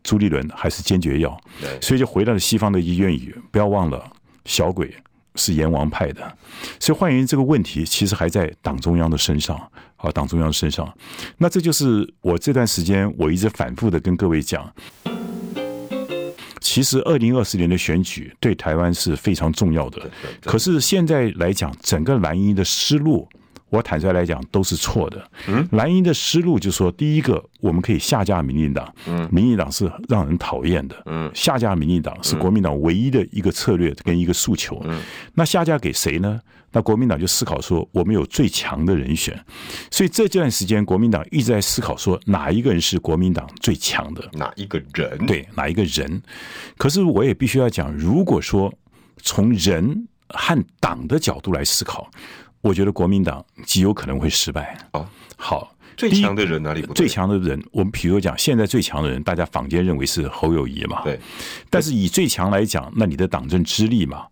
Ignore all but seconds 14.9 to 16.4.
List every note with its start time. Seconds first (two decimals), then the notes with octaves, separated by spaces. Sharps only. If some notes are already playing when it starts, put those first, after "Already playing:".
15.06 F2 F#3 G3 A3 A#3 B4
15.55 B1 D4 G#4 C5 G5
15.90 G#3 C4 C#4 C5 C#5
16.09 D3 F4 C5